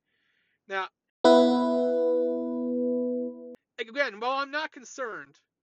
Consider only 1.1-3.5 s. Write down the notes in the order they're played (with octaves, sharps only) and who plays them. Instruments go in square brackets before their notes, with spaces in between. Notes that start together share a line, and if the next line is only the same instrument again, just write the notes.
[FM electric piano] B3 E4 B4